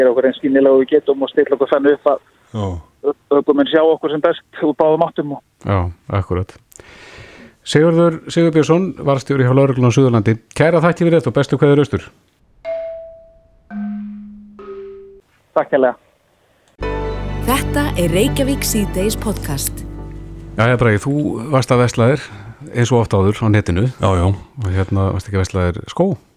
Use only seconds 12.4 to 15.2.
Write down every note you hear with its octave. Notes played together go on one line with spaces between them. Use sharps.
E5
G#3
G4